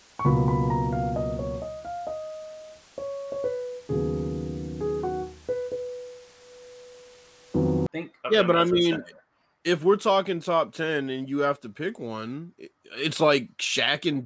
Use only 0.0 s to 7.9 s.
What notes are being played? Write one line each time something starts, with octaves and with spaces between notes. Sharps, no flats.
C#6
C#2 B2 F#3 A#3 B5
B5
A#5
F5
D#5
C#5
D#5
F5
D#5
C#5
C#5
B4
D#2 C#3 F#3 B3 G#4
G#4
F#4
B4
B4
F2 D#3 F#3 B3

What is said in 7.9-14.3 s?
think. Of Yeah, him but I as a mean, center. If we're talking top ten and you have to pick one, it's like Shaq and